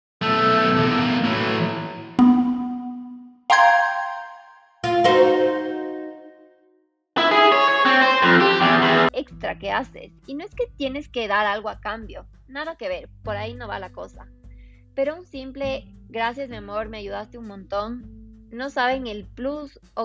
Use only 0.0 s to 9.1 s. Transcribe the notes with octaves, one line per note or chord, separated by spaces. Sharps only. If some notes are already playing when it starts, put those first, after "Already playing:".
B1 A3 A4
E2 A#3
A2 E3 F#3
B3
F5 G5 A#5 C6 G6 G#6
F4
D#4 F#4 C5
E4
G#4
C#5
C#5
C4
C5
F2
G4
E2
E2